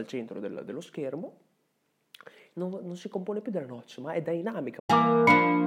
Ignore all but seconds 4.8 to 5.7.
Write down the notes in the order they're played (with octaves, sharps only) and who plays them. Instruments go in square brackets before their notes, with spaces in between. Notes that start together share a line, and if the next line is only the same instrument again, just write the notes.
[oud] E3 A#3 A#4 [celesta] G#5 D6
[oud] F3 A#3 D4 [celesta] B5 C#7